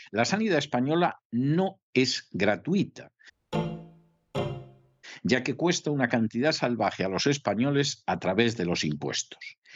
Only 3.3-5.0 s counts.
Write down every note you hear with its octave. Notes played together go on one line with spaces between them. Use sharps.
E3 A3 D4 F4
C3 G3 C4 F4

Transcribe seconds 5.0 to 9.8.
ya que cuesta una cantidad salvaje a los españoles a través de los impuestos.